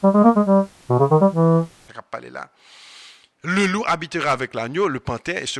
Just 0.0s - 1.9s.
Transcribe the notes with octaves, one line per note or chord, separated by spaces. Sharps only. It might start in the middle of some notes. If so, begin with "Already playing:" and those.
G3
G#3
A#3
G#3
G3
B2
C#3
D#3
G3
E3